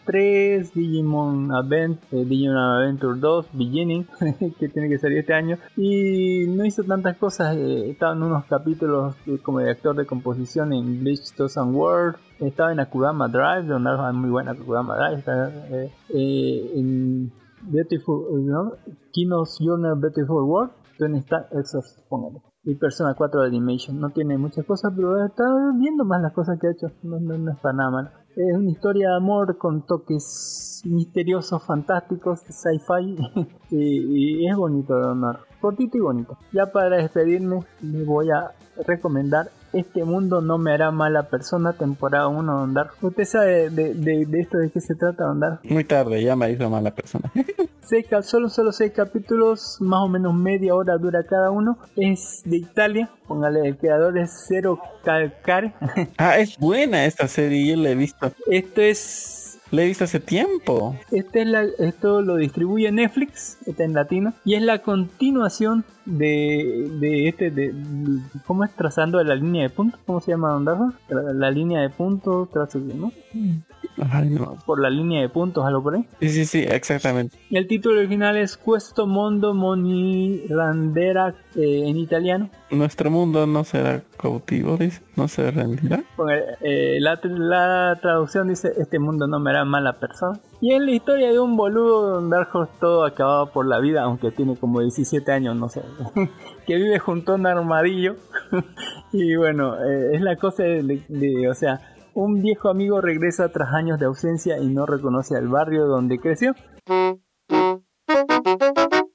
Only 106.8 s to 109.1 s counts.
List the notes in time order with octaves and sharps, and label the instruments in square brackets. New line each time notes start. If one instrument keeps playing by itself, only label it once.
[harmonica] F#3
D#3 F#3
D#4
C#4
B3 D#4
F#3
C#4
C#4 E4
D#4 F#4